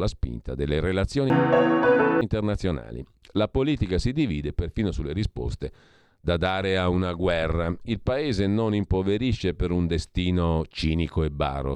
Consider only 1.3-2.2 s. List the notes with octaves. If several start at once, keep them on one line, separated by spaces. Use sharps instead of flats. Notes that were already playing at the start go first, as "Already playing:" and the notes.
Already playing: E2 C#3 E3
C#5
B4
A4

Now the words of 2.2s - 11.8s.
internazionali. La politica si divide perfino sulle risposte da dare a una guerra. Il paese non impoverisce per un destino cinico e baro,